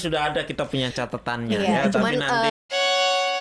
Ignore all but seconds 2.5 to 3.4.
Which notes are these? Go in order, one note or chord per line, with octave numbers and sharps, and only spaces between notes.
C#5 F#5